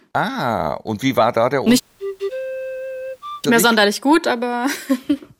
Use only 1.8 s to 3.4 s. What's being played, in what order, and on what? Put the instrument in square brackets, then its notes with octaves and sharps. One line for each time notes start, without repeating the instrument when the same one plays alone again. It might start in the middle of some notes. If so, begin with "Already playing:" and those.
[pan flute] G4
G4
C5
D6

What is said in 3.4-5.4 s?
Nicht mehr sonderlich gut, aber